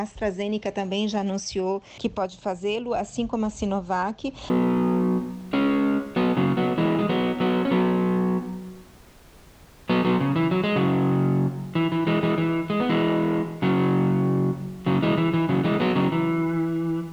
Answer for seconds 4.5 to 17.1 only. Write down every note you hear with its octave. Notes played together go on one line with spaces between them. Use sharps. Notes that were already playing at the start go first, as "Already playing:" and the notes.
Already playing: F#3 B3
G#3 C#4
F#3 B3
C#3 F#3
F#3 B3
E3 G#3
G#3
F#3 B3
F#3 B3
C#4
F#3 B3
F#3 B3
F#3 B3
C#3
E3
F#3
G#3
C#3 F#3
E3
E3
E3 G#3
E3 G#3
E3
G#3
B3
E3 G#3
C#3 F#3
C#3 F#3
E3 G#3
E3
E3
C#3 F#3
E3 G#3
F#3 B3
C#3 F#3
E3